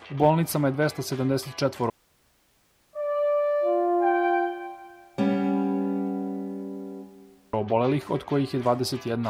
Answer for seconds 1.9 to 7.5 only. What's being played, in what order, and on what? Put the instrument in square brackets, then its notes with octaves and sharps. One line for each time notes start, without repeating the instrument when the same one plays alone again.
[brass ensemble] D5
[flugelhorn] F4
[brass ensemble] G5
[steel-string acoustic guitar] G3 B3 C#4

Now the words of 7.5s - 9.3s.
obolelih, od kojih je 21